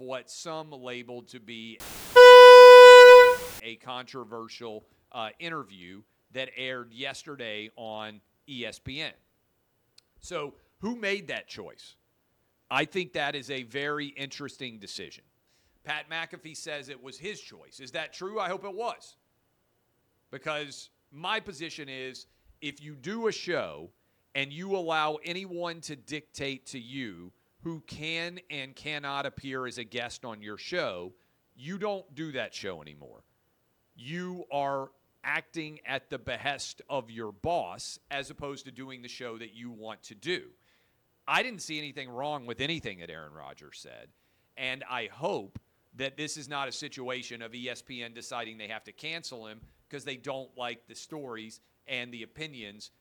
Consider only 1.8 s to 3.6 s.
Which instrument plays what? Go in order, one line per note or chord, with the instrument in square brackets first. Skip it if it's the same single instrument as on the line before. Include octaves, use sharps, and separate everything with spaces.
[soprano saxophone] B4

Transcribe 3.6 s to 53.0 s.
a controversial uh, interview that aired yesterday on ESPN. So, who made that choice? I think that is a very interesting decision. Pat McAfee says it was his choice. Is that true? I hope it was. Because my position is if you do a show and you allow anyone to dictate to you who can and cannot appear as a guest on your show, you don't do that show anymore. You are acting at the behest of your boss as opposed to doing the show that you want to do. I didn't see anything wrong with anything that Aaron Rodgers said. And I hope that this is not a situation of ESPN deciding they have to cancel him because they don't like the stories and the opinions